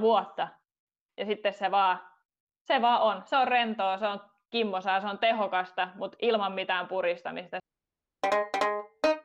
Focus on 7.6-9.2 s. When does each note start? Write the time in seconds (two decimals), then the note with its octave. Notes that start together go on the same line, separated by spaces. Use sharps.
8.23 G3
8.32 G#3
8.54 G3
8.61 G#3
9.04 D#4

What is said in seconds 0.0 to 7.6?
vuotta. Ja sitten se vaan, se vaan on. Se on rentoa, se on kimmosaa, se on tehokasta, mutta ilman mitään puristamista.